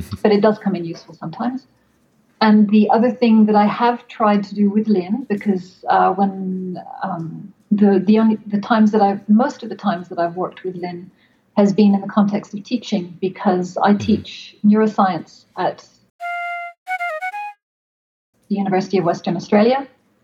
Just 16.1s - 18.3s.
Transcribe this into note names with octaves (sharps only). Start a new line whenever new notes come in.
F5
F#5
F5
D#5
F#5
G#5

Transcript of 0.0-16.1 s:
but it does come in useful sometimes. And the other thing that I have tried to do with Lynne, because uh, when um, the the only the times that I've most of the times that I've worked with Lynne has been in the context of teaching, because I mm-hmm. teach neuroscience at